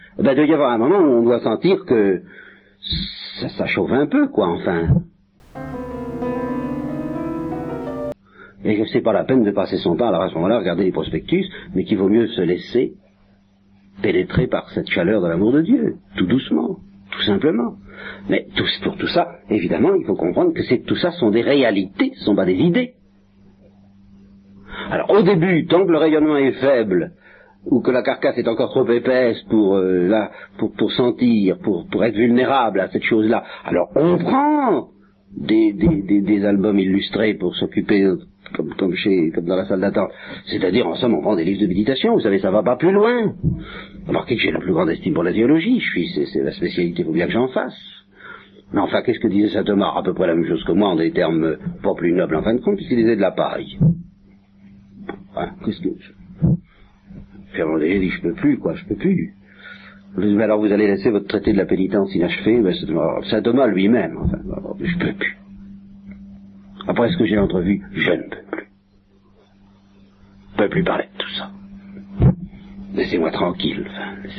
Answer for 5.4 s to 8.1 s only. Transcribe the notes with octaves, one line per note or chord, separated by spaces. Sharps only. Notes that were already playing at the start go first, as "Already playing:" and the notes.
D2 C4
D2 B3
C3 A#3
E3
B3
C3
C4
D2 D4
D2 D4
D2
D#4
E3
D2 E4
E3
C3 F#4
C3 A#4
C3 D5